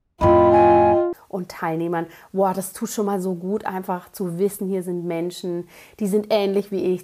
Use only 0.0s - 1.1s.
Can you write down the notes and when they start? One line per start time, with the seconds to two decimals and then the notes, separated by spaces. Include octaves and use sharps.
0.21 F2 A2 F4 D#5 G5 B5
0.52 G#5